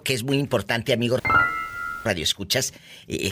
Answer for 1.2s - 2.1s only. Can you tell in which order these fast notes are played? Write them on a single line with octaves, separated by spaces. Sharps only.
C7 E6 F6 B6